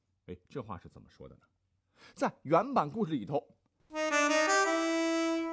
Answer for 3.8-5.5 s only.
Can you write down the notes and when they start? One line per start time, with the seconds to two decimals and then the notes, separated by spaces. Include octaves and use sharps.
3.93 D#4
4.11 D4
4.29 D#4
4.47 G4
4.65 E4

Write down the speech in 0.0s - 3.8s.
哎，这话是怎么说的呢？在原版故事里头，